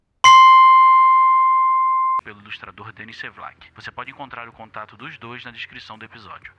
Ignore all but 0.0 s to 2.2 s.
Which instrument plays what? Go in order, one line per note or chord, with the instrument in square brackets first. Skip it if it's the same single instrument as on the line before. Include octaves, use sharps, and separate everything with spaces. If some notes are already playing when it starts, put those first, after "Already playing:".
[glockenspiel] C6 C7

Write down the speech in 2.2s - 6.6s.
pelo ilustrador Denis Sevlak. Você pode encontrar o contato dos dois na descrição do episódio.